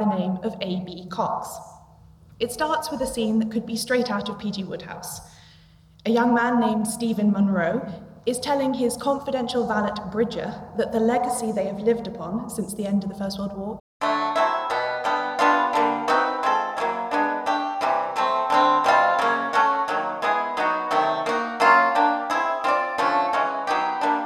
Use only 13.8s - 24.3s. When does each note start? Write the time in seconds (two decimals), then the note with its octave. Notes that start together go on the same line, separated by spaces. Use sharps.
14.01 D3 F#3 A3
14.36 F#3 A3 C4 E4
14.70 B2 G3 B3
15.04 D3 G3 B3
15.39 G3 B3 D4 F4
15.73 D3 G3 A#3
16.08 C4 D#4 F#4 B4
16.43 G#3 C4 F4 A4
16.77 F#3 A#3 C#4 E4
17.11 G#3 B3 D4
17.46 A3 D4 G4
17.81 C3 E3 G3
18.16 F#3 A3 C4
18.50 D3 G3 C4
18.84 B2 G3 C4 F4
19.19 C#3 F#3 A#3 C#4
19.53 A3 C#4 F#4
19.88 D#3 F#3 A#3
20.22 G#3 B3 E4 G#4
20.57 F#3 B3 D#4 F#4
20.91 C3 D#3 F#3 A3
21.26 A#3 D#4 F#4
21.60 F#3 A#3 C#4 F4
21.95 A#3 D4 G4
22.30 C4 E4 G#4
22.64 C4 F4 A4 D5
22.98 D3 F3 A3 C#4
23.33 E3 G#3 C#4 F#4
23.67 F#3 B3 D#4 G4
24.01 G3 A#3 D4